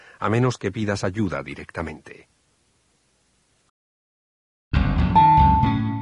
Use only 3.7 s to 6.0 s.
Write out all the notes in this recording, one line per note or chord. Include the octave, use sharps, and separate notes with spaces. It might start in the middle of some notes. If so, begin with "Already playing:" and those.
F#1 C2 G2
A#1 F#2 A2
D#3 A5
C#2 F#2 C3
A2 G3 C#4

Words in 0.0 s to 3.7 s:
a menos que pidas ayuda directamente.